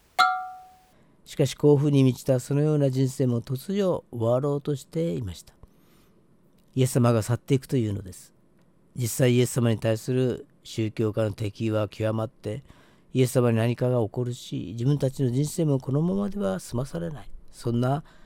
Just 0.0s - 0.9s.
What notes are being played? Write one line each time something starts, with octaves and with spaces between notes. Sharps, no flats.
F#5 D6 E6 F6